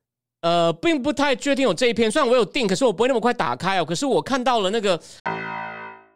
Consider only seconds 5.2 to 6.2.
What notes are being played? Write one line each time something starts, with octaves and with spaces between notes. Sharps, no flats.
A1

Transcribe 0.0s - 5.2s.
呃并不太确定有这一篇，虽然我有定，可是我不会那么快打开哦。可是我看到了那个